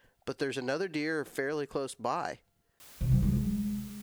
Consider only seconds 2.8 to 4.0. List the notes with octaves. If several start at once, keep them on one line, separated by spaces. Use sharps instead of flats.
C3
F#3
G#3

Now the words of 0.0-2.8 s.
but there's another deer fairly close by.